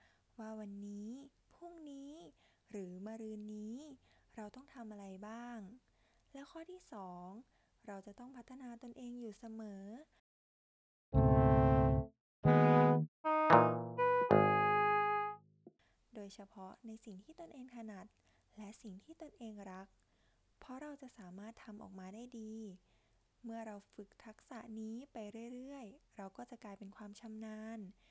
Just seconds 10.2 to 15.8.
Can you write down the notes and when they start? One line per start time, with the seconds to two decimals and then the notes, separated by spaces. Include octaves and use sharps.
11.14 C#2 G#2 B2 A3 C4
12.45 B2 D#3 G#3 A#3 B3
13.25 D#4
13.50 A#2 E3
13.98 B4
14.31 G#1 G#4